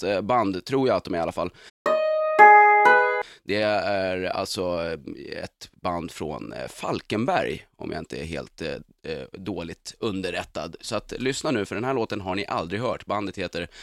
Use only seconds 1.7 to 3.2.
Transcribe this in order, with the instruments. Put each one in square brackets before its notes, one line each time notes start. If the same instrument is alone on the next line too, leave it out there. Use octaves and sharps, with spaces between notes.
[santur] D#5
G#4
B4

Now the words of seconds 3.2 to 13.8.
Det är alltså eh, ett band från eh, Falkenberg, om jag inte är helt eh, eh, dåligt underrättad. Så att lyssna nu, för den här låten har ni aldrig hört. Bandet heter